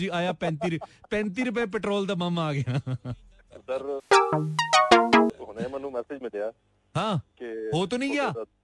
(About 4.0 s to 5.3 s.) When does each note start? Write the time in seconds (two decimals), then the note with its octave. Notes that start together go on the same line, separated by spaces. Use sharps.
4.11 G4 A#4 G#5 D6 E6
4.33 D#3
4.59 A#5
4.73 D#5 F#5 C#6
4.91 A#3 F4 A#4 F5
5.13 A#3 E4 G#4